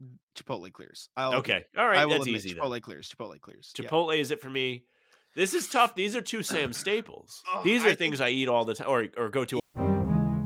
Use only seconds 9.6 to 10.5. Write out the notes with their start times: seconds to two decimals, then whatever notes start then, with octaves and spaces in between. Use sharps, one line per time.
9.75 F#2 D#3 G3 C4
10.05 D#2 C#3 E3 G#3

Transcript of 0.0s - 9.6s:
Chipotle clears. I'll admit. Okay, all right, I will that's admit easy. Then. Chipotle clears. Chipotle clears. yeah. Chipotle is it for me. This is tough. These are two Sam staples. Oh, These I are think- things I eat all the time, or or go to